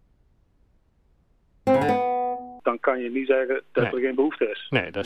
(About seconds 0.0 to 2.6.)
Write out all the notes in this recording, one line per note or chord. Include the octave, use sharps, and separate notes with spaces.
C4
C#3
D3
B3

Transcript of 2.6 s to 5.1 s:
dan kan je niet zeggen dat nee. er geen behoefte is. Nee, dat